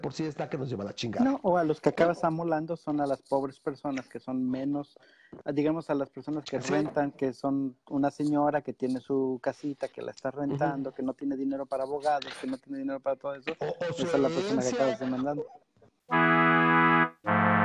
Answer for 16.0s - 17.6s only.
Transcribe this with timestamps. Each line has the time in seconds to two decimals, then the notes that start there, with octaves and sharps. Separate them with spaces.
16.10 E3 B3 E4 G#4
17.26 G#2 F3 A3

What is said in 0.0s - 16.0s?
por sí está que nos lleva la chingada. No, o a los que acabas amolando son a las pobres personas que son menos, digamos a las personas que rentan, que son una señora que tiene su casita, que la está rentando, que no tiene dinero para abogados, que no tiene dinero para todo eso. O, esa es la persona que acabas demandando.